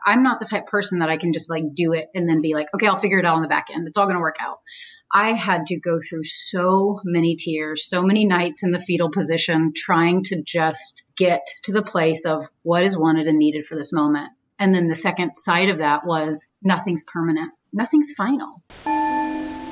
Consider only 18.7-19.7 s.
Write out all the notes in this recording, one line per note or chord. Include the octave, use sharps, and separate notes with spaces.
D#4 A5
C4
E4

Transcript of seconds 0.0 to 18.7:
I'm not the type person that I can just like do it and then be like, okay, I'll figure it out on the back end. It's all going to work out. I had to go through so many tears, so many nights in the fetal position, trying to just get to the place of what is wanted and needed for this moment. And then the second side of that was nothing's permanent, nothing's final.